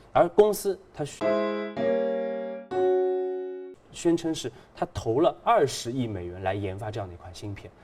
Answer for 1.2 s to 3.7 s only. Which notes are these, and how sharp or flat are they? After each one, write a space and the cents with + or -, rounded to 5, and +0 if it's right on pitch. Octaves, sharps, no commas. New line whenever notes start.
G#3 +0 E4 +0 C5 +0
G3 -10 A#3 +0 C#4 -15
C#4 +0 F#4 +0